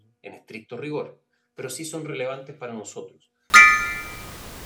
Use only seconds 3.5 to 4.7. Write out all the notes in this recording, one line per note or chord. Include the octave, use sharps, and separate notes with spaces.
D#6 F6 A6 B6 C7 D7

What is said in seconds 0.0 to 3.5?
en estricto rigor, pero sí son relevantes para nosotros.